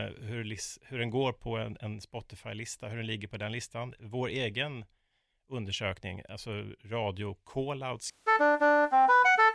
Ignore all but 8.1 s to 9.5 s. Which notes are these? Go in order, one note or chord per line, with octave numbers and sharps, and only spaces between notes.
A4
D4
D4
C4
B4
F#5
A4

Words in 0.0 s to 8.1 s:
hur, hur den går på en, en Spotify-lista, hur den ligger på den listan, vår egen undersökning, alltså radio callouts